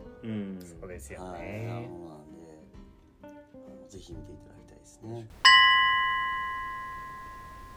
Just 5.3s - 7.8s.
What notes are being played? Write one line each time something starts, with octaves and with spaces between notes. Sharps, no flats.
C6 G#6 A#6 B6 F#7